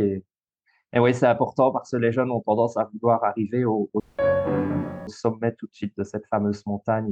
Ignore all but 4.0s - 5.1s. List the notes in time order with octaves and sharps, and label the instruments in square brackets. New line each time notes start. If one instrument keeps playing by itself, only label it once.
[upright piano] F#1 [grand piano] C#5
[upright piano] F#2 D3 G3 B3
F2